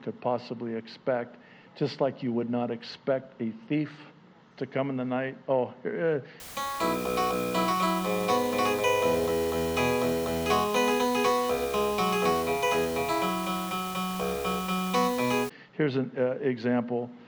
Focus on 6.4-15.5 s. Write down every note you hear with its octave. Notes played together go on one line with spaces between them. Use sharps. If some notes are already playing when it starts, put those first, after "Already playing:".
C#4
B1 E4
B1
F#4
B1
F#3 E4
F#4
F#3 E4
G#2
B3 F#4
G#2
F#4
G#4
G#2
B4
E2
E2
E2
B2 G#4
E2
E2
G#4
G#3 F#4
B3 B4
G#4
B3
G#4
B3 F#4
C#2
G#3
F#3 F#4
G#4
E2 F#4
C#3
B4
E2 G#4
C#3
E4
F#3
F#3
F#3
F#3
C#2
F#3
F#3
B3 F#4
B2
G#4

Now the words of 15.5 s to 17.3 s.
here's an uh, example,